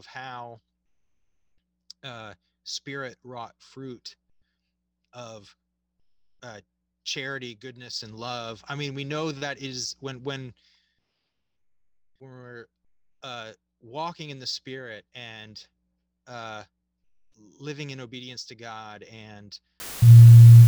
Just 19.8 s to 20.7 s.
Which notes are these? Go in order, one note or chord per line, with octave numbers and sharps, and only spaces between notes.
A#2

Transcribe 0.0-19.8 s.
how uh, spirit wrought fruit of uh, charity, goodness, and love. I mean, we know that is when when when we're uh, walking in the spirit and uh, living in obedience to God and